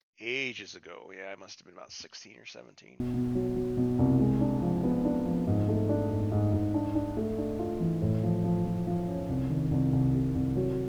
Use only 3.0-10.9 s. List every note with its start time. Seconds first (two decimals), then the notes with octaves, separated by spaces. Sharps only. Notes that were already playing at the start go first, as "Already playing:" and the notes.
Already playing: B2
3.14 B2
3.35 F#3
3.56 F#3
3.77 B2
3.99 C2
4.19 G#3
4.41 D4
4.62 F3
4.83 B3
5.05 D4
5.26 F3
5.47 G#2
5.68 A3
5.89 D4
6.11 G#2
6.32 G#2
6.53 G#2
6.74 D4
6.95 D4
7.17 A3
7.38 D4
7.59 F4
7.80 E3
8.02 A2
8.23 F3
8.44 F3
8.65 F3
8.87 F3
9.08 C#4
9.29 C2
9.50 D#3
9.71 C2
9.93 C2
10.14 C3
10.35 C2
10.56 F#3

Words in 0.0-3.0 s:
Ages ago. Yeah, I must have been about 16 or 17.